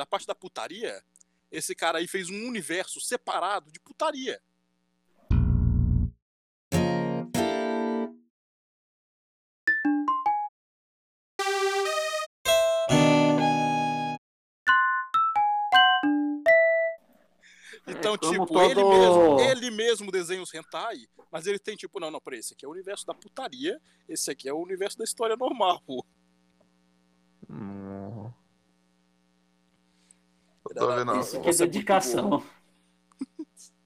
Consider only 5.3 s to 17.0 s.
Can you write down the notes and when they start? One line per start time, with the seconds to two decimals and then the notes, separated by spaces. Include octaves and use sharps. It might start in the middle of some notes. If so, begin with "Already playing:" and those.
5.31 E1 A#1
6.72 C#3 F3 A#3 A#4 D#5
7.34 A#3 D4 E4 F#4 G4 A4
9.67 A6
9.85 D4
10.08 C6
10.26 G#5
11.39 G4
11.85 D#5
12.46 C5 E5
12.89 B2 D#3 D4
13.40 G#5
14.67 C6 F#6 A6
15.14 E6
15.36 G#5
15.72 F#5 C6 G6 F#7
16.03 D4
16.46 E5 B6